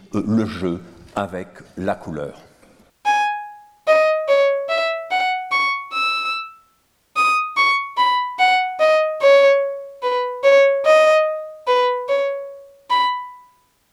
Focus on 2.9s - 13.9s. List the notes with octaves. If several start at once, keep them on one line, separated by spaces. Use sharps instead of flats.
G#5
D#5
C#5
E5
F#5
C#6
E6
D#6
C#6
B5
F#5
D#5
C#5
B4
C#5
D#5
B4
C#5
B5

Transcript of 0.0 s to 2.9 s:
euh, le jeu avec la couleur